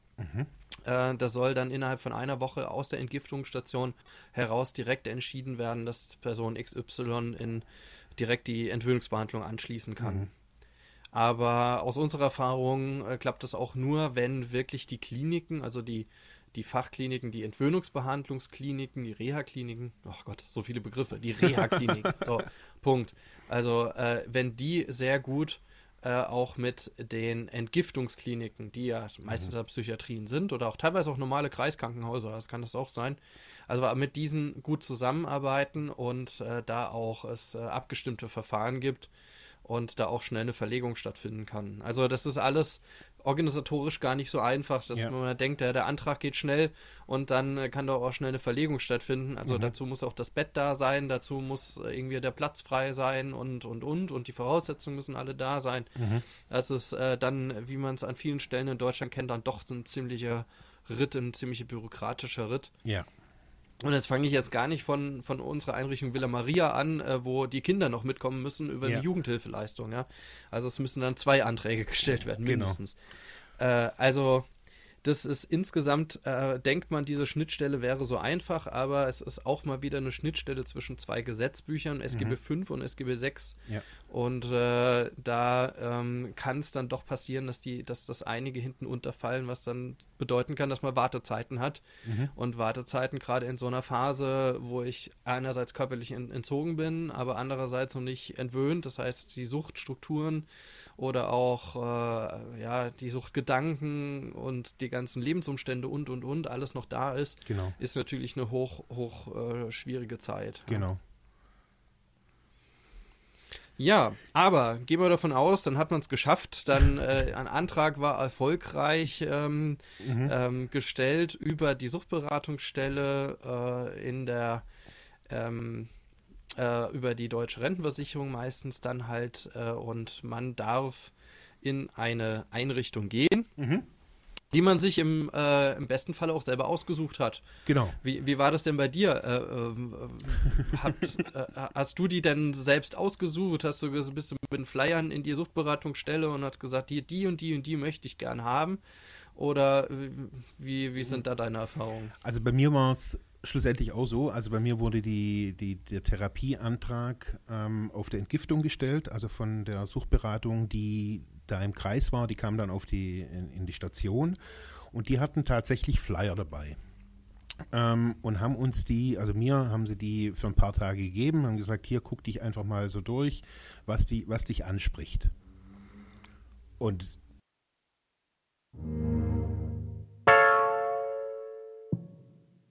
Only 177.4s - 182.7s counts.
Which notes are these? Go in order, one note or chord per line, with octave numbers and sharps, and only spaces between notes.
D#2 G#2 A#3
A4 C#5 F5